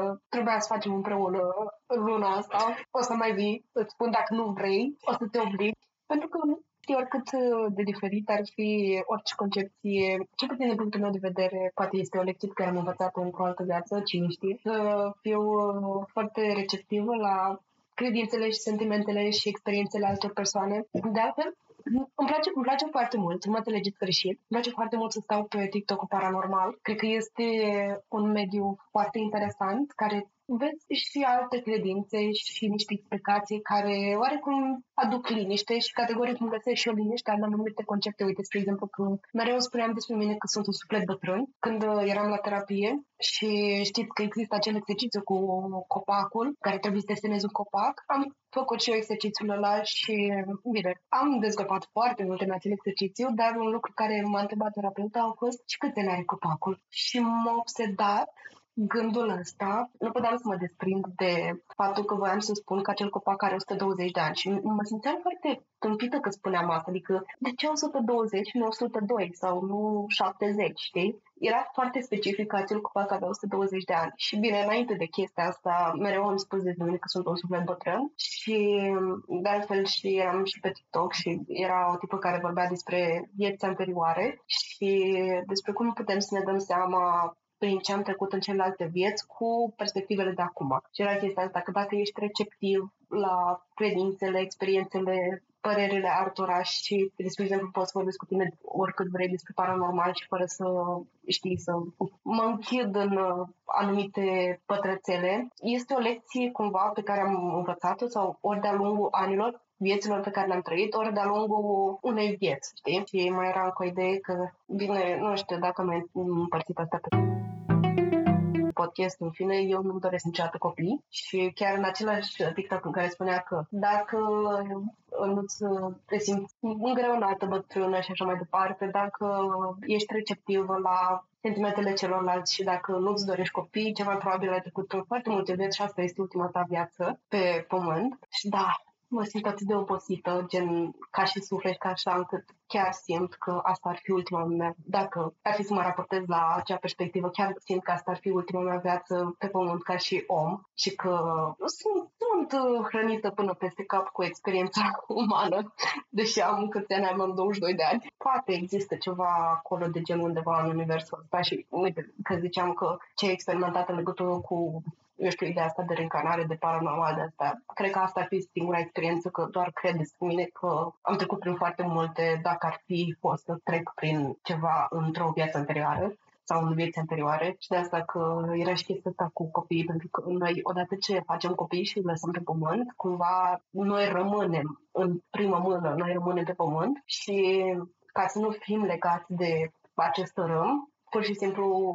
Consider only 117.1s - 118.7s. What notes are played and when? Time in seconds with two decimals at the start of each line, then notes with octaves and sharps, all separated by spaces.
117.12 A2 E3 G3 F#4
117.69 A2 E3 G3
117.84 F#4
117.98 F4
118.12 E4
118.26 G2 E3 G3 F4
118.55 E4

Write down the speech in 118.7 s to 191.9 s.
podcast, în fine, eu nu-mi doresc niciodată copii și chiar în același TikTok în care spunea că dacă nu-ți te simți îngreunată, bătrână și așa mai departe, dacă ești receptivă la sentimentele celorlalți și dacă nu-ți dorești copii, ceva probabil ai trecut foarte multe vieți și asta este ultima ta viață pe pământ. Și da, mă simt atât de obosită, gen ca și suflet, ca așa, încât chiar simt că asta ar fi ultima mea, dacă ar fi să mă raportez la acea perspectivă, chiar simt că asta ar fi ultima mea viață pe pământ ca și om și că sunt, sunt uh, hrănită până peste cap cu experiența umană, deși am câți ani, am 22 de ani. Poate există ceva acolo de genul undeva în universul ăsta și uite, că ziceam că ce ai experimentat în legătură cu eu știu, ideea asta de reîncarnare, de paranormal, de asta. Cred că asta ar fi singura experiență, că doar cred despre mine că am trecut prin foarte multe, dacă ar fi fost să trec prin ceva într-o viață anterioară sau în vieți anterioare și de asta că era și chestia asta cu copiii, pentru că noi, odată ce facem copii și îi lăsăm pe pământ, cumva noi rămânem în primă mână, noi rămânem pe pământ și ca să nu fim legați de acest râm, pur și simplu